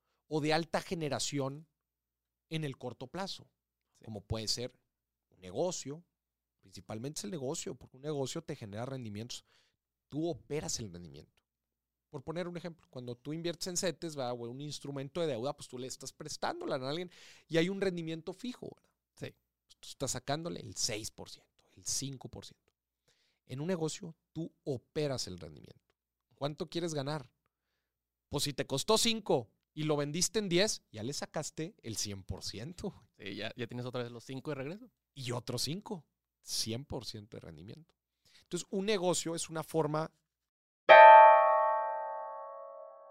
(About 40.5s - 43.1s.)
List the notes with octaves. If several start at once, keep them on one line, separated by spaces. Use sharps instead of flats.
C#5 D#5 E5 G5 A5